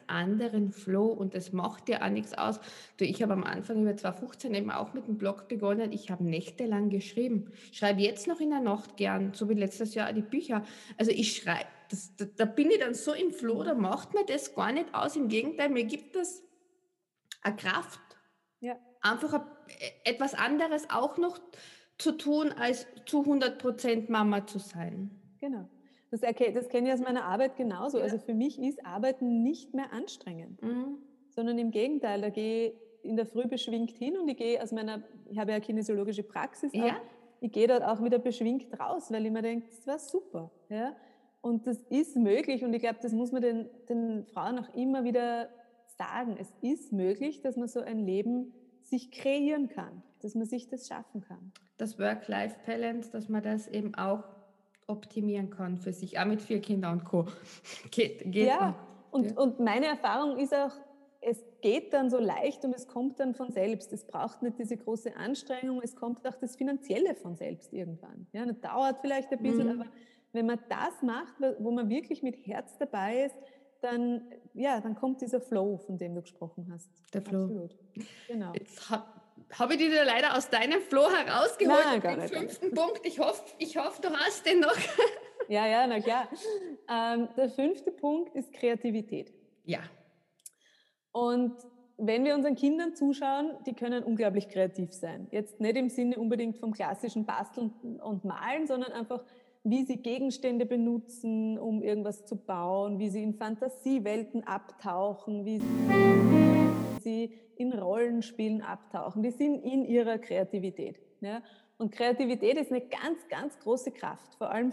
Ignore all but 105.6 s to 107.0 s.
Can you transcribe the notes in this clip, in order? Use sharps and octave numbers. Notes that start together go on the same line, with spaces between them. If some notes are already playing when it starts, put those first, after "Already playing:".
Already playing: A#2 F#3 A3 C4
G4
D#4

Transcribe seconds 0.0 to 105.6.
anderen Flow und es macht dir auch nichts aus. Du, ich habe am Anfang über 2015 eben auch mit dem Blog begonnen. Ich habe nächtelang geschrieben. Schreibe jetzt noch in der Nacht gern, so wie letztes Jahr die Bücher. Also ich schreibe, das, da, da bin ich dann so im Flow, da macht mir das gar nicht aus. Im Gegenteil, mir gibt das eine Kraft. Ja. Einfach etwas anderes auch noch zu tun, als zu 100 Prozent Mama zu sein. Genau. Das, das kenne ich aus meiner Arbeit genauso. Ja. Also für mich ist Arbeiten nicht mehr anstrengend, mhm. sondern im Gegenteil, da gehe ich in der Früh beschwingt hin und ich gehe aus meiner, ich habe ja kinesiologische Praxis, ja. ich gehe dort auch wieder beschwingt raus, weil ich mir denke, das war super. Ja? Und das ist möglich und ich glaube, das muss man den, den Frauen auch immer wieder sagen. Es ist möglich, dass man so ein Leben sich kreieren kann, dass man sich das schaffen kann. Das Work-Life-Balance, dass man das eben auch optimieren kann für sich, auch mit vier Kindern und Co. geht, geht ja, und, ja. und meine Erfahrung ist auch, es geht dann so leicht und es kommt dann von selbst. Es braucht nicht diese große Anstrengung, es kommt auch das Finanzielle von selbst irgendwann. Ja, das dauert vielleicht ein bisschen, mhm. aber wenn man das macht, wo man wirklich mit Herz dabei ist, dann, ja, dann kommt dieser Flow, von dem du gesprochen hast. Der Flow. Absolut. Genau. Jetzt habe hab ich dir leider aus deinem Flow herausgeholt. Nein, gar nicht, den fünften Punkt. Ich hoffe, ich hoffe, du hast den noch. Ja, ja, na klar. Ähm, der fünfte Punkt ist Kreativität. Ja. Und wenn wir unseren Kindern zuschauen, die können unglaublich kreativ sein. Jetzt nicht im Sinne unbedingt vom klassischen Basteln und Malen, sondern einfach wie sie Gegenstände benutzen, um irgendwas zu bauen, wie sie in Fantasiewelten abtauchen, wie